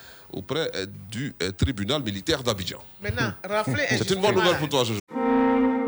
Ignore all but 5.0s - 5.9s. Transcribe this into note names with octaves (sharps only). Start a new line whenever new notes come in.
A#3 C4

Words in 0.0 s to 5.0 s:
auprès euh, du euh, tribunal militaire d'Abidjan. Maintenant, rafler C'est une bonne nouvelle pour toi, Jojo.